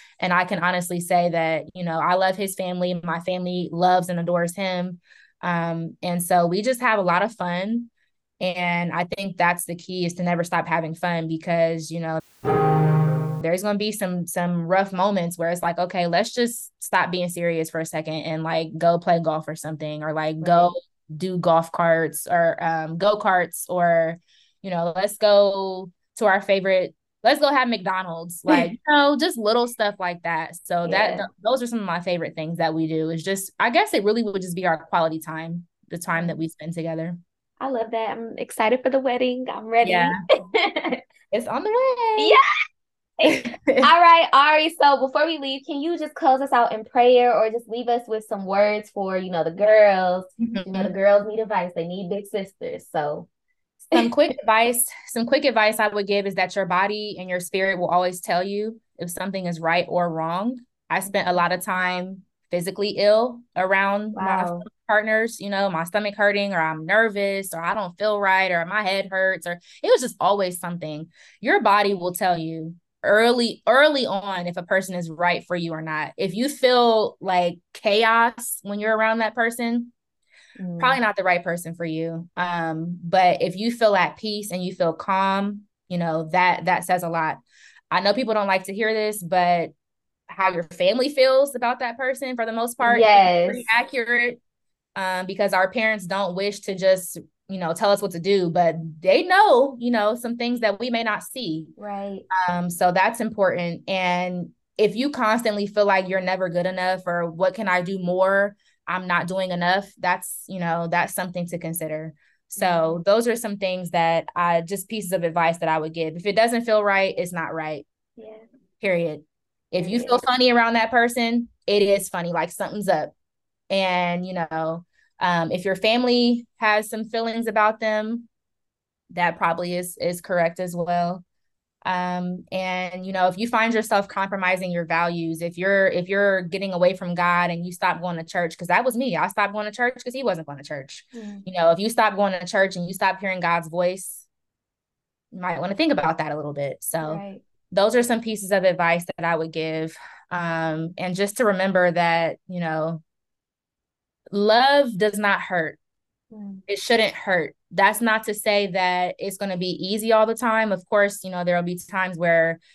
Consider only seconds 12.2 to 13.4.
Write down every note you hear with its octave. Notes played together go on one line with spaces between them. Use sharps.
C3 D#3 G4 G#4 G5